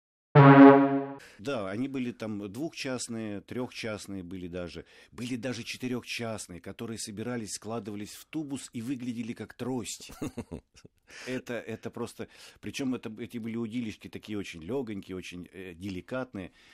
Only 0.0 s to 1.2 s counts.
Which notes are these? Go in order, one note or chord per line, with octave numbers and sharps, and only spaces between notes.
D3
C#3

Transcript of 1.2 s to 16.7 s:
Да, они были там двухчастные, трехчастные были даже. Были даже четырехчастные, которые собирались, складывались в тубус и выглядели как трость. Это, это просто... Причем это, эти были удилищки такие очень легонькие, очень э, деликатные.